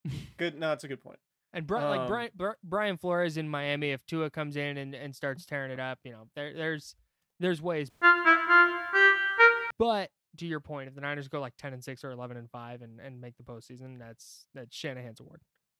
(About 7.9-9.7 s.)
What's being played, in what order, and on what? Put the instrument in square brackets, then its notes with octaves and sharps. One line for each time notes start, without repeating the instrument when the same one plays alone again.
[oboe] F4
E4
F4
G4
A#4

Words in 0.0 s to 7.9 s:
Good. No, it's a good point. And Bri- like Um, Brian, Bri- Brian Flores in Miami, if Tua comes in and, and starts tearing it up, you know, there there's there's ways.